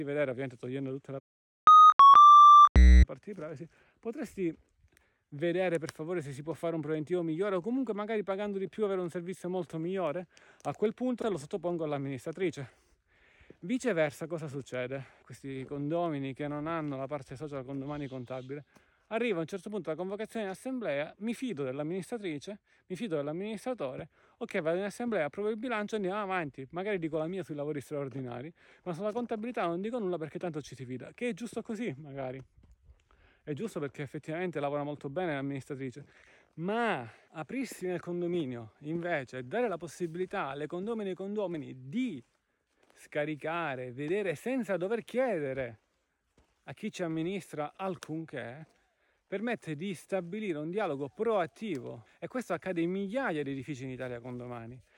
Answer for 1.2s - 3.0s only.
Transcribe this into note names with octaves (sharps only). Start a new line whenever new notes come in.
D#6
C#6
D6
B1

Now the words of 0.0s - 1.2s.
vedere, ovviamente togliendo tutta la